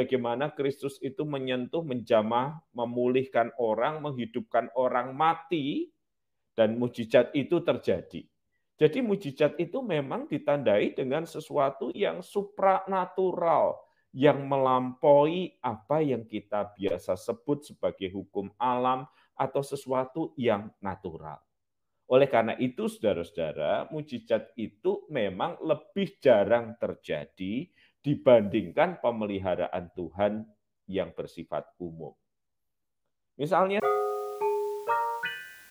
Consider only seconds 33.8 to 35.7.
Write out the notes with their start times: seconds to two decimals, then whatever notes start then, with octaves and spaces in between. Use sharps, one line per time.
33.82 G#4 C5 F5 F#5 D#6
34.41 G#4 A5
34.87 A#4 D5 A#5 D6 F6 A#6
35.23 F#6 G6 A6 B6 D#7 F#7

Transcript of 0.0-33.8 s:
bagaimana Kristus itu menyentuh, menjamah, memulihkan orang, menghidupkan orang mati, dan mujizat itu terjadi. Jadi mujizat itu memang ditandai dengan sesuatu yang supranatural, yang melampaui apa yang kita biasa sebut sebagai hukum alam atau sesuatu yang natural. Oleh karena itu, saudara-saudara, mujizat itu memang lebih jarang terjadi dibandingkan pemeliharaan Tuhan yang bersifat umum. Misalnya